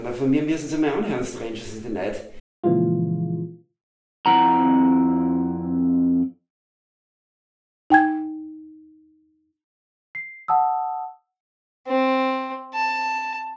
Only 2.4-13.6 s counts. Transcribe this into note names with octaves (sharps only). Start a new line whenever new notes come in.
A#2 C#3 E3 F3 G#3 F4
F2 A#2 C4 E4 F#5 A#5
D#4 G5 G#5 G#6
C7
F#5 A5 D#6 E6
C4
A5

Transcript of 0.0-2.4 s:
Na, von mir müssen Sie mal anhören, Strangers in the Night.